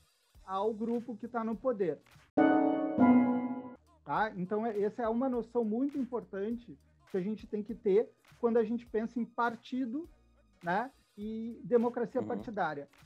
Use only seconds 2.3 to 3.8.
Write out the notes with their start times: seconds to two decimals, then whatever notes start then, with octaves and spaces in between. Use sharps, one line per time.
2.37 C#4 D#4 A4 D5 D#5 F#5
2.73 C#5
2.98 B3 C4 F5 G#5 B5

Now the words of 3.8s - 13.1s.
Tá? Então, é, essa é uma noção muito importante que a gente tem que ter quando a gente pensa em partido né, e democracia uhum. partidária.